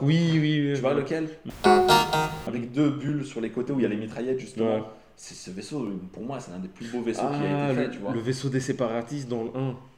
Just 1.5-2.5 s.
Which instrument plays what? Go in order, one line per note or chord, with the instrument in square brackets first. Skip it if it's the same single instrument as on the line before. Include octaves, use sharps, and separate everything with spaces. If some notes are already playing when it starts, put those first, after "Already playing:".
[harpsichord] G#2 [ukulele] F#4
[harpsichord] D#3 A#3 F4 A#4
D#3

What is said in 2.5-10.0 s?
Avec deux bulles sur les côtés où il y a les mitraillettes, justement. Ouais. C'est ce vaisseau, pour moi, c'est l'un des plus beaux vaisseaux qui a Ah, été le, fait, tu vois. le vaisseau des séparatistes dans le 1.